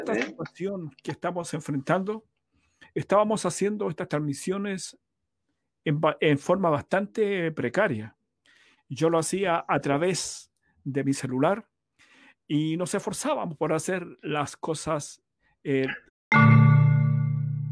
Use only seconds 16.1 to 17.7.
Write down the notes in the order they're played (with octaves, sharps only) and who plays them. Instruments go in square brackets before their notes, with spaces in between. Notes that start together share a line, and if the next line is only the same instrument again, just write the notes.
[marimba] A#2 D3 A3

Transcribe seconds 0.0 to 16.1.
esta situación que estamos enfrentando. Estábamos haciendo estas transmisiones en forma bastante precaria. Yo lo hacía a través de mi celular y nos esforzábamos por hacer las cosas eh,